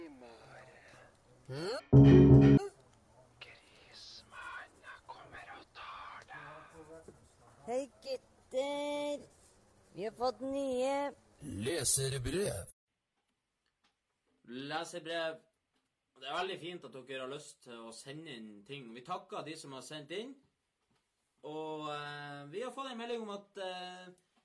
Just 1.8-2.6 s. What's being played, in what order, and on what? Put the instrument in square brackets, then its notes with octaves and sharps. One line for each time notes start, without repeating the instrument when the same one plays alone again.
[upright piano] C#2
F#3
C#2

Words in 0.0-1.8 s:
Å, Neymar.